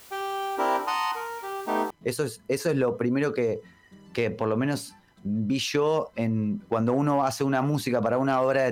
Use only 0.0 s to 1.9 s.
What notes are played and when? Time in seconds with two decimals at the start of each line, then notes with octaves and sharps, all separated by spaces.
0.11 G4 G5
0.58 C4 D4 E4 G4 A#4
0.87 F#5 A5 A#5 C6 D#6
1.15 A#4
1.43 G4
1.67 A3 B3 D#4 G4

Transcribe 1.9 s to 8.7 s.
Eso es, eso es lo primero que, por lo menos vi yo en, cuando uno hace una música para una obra de